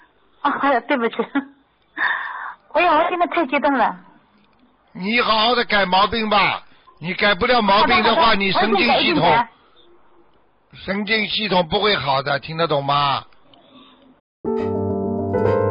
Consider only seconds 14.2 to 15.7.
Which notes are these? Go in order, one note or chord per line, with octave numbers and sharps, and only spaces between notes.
A#3 G4 A4
G2
G2
G2
A#3
G2
G#2 A4 B4
A#4 C5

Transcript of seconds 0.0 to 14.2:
啊，哎呀，对不起，哎呀，我现在太激动了。你好好的改毛病吧，你改不了毛病的话，你神经系统神经系统不会好的，听得懂吗？